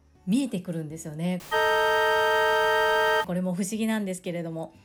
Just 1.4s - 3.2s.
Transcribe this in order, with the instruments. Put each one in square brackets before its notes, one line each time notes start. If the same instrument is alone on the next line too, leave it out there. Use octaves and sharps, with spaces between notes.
[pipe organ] A4 D#5 A#5 G6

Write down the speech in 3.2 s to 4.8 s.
これも不思議なんですけれども。